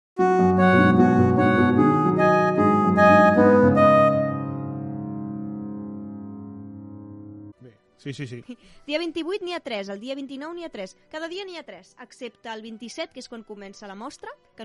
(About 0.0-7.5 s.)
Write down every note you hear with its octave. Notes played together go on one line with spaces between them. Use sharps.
F#3 F#4
F#2
F#2 C#5 F#5
B2
G#2
B2 F#4
B2
G#2 C#5 F#5
B2
D#3 G#4
F#3
D#5 G#5
G#2 G#4
F#2
D#5 G#5
G#2
G#2 B3
C#3
D#5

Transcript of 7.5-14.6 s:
Bé, sí, sí, sí. Dia 28 n'hi ha 3, el dia 29 n'hi ha 3. Cada dia n'hi ha 3, excepte el 27, que és quan comença la mostra, que